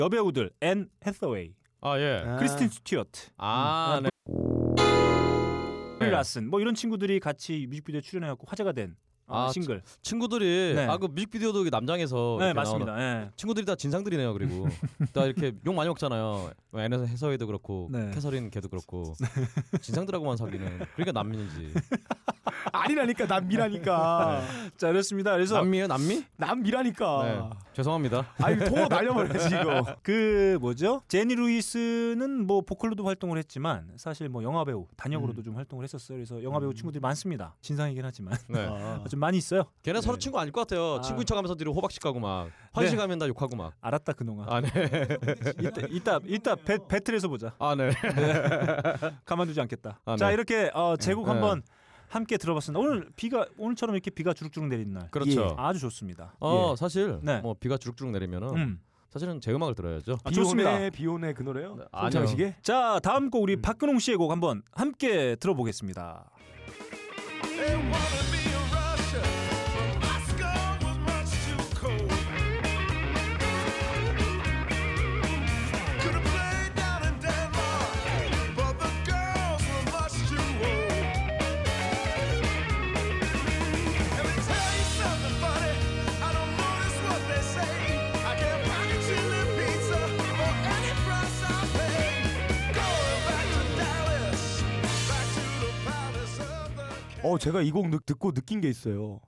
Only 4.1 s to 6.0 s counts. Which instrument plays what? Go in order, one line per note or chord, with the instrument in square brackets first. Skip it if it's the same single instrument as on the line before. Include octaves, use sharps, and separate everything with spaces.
[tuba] E1
[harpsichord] F4 G#4 B4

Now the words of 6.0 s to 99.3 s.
브리 라슨 뭐 이런 친구들이 같이 뮤직비디오에 출연해 갖고 화제가 된 어, 아, 싱글. 친구들이 네. 아그 뮤직비디오도 남장해서 네 맞습니다. 예. 친구들이 다 진상들이네요. 그리고 다 이렇게 욕 많이 먹잖아요. 앤 해서웨이도 그렇고 네. 캐서린 걔도 그렇고 진상들하고만 사귀는. 그러니까 난민이지. 아니라니까 남미라니까. 자 그렇습니다. 그래서 남미예요, 남미? 남미라니까. 네. 죄송합니다. 아니 통어 날려버려야지 이거. 그 뭐죠? 제니 루이스는 뭐 보컬로도 활동을 했지만 사실 뭐 영화 배우 단역으로도 좀 활동을 했었어요. 그래서 영화 배우 친구들이 많습니다. 진상이긴 하지만 네. 아. 좀 많이 있어요. 걔네 서로 친구 아닐 것 같아요. 아. 친구인 척하면서 뒤로 호박씩 가고 막 환시 가면 다 욕하고 막. 알았다 그놈아. 아 네. 이따 이따 이따 배, 배틀에서 보자. 아 네. 가만두지 않겠다. 아, 자 네. 이렇게 어, 제곡 네. 한번 함께 들어봤습니다. 오늘 비가 오늘처럼 이렇게 비가 주룩주룩 내리는 날 그렇죠. 예. 아주 좋습니다. 어 예. 사실 네. 뭐 비가 주룩주룩 내리면은 음. 사실은 제 음악을 들어야죠. 아, 좋습니다. 비오네 비오네 그 노래요? 아니요. 송창식의? 자 다음 곡 음. 우리 박근홍 씨의 곡 한번 함께 들어보겠습니다. 어 제가 이 곡 듣고 느낀 게 있어요.